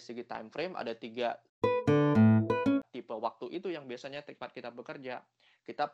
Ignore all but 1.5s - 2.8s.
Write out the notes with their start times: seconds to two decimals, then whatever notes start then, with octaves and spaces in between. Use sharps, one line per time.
1.64 B4
1.87 D3
2.15 A2
2.50 B4
2.66 C#4